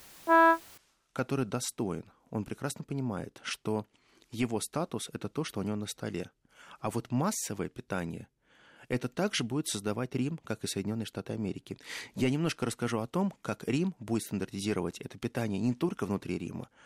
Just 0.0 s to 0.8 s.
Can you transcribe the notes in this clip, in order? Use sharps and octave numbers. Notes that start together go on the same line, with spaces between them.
E4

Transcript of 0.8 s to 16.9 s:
который достоин, он прекрасно понимает, что его статус– это то, что у него на столе. А вот массовое питание– это также будет создавать Рим, как и Соединенные Штаты Америки. Я немножко расскажу о том, как Рим будет стандартизировать это питание не только внутри Рима,